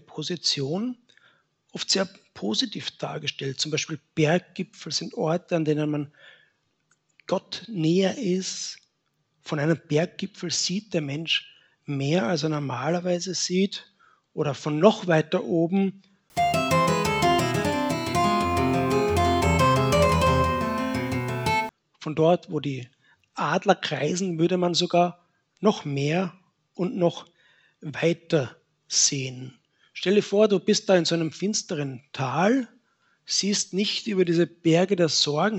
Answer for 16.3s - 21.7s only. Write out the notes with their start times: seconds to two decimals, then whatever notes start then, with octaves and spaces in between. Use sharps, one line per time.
16.37 D2 F5
16.54 C3 E5
16.71 E3 C5
16.87 G#3 B4
17.04 D2 A4
17.22 C3 F4
17.38 B2 E4
17.54 G#3 E4
17.64 D4
17.72 C4
17.89 B2 E4
18.06 B2
18.15 F4
18.24 G#3
18.40 F2
18.57 C3
18.74 F3
18.90 A3 G#4
19.08 F2
19.16 F4
19.25 C3
19.42 E2 A4
19.59 C3 C5
19.76 G#3 E5
19.92 E2 D5
20.02 C5
20.09 E2 B4
20.21 C5
20.26 C3
20.44 B2
20.61 A3
20.78 C4
20.95 B2
21.12 B2
21.28 A3
21.46 A4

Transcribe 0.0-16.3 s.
Position oft sehr positiv dargestellt. Zum Beispiel Berggipfel sind Orte, an denen man Gott näher ist. Von einem Berggipfel sieht der Mensch mehr, als er normalerweise sieht. Oder von noch weiter oben,